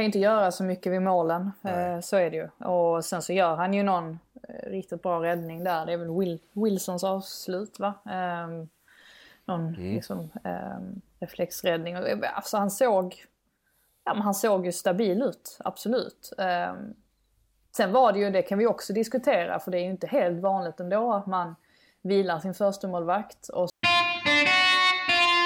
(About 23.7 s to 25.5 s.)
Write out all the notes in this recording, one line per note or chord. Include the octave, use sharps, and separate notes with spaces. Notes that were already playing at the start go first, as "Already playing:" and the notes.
F4
D4
F#4
F4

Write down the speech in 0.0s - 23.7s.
ju inte göra så mycket vid målen, eh, så är det ju. Och sen så gör han ju någon eh, riktigt bra räddning där. Det är väl Will, Wilsons avslut va? Eh, någon mm. liksom, ehm, reflexräddning. Alltså han såg, ja, men han såg ju stabil ut, absolut. Ehm, sen var det ju, det kan vi också diskutera, för det är ju inte helt vanligt ändå att man vilar sin första målvakt och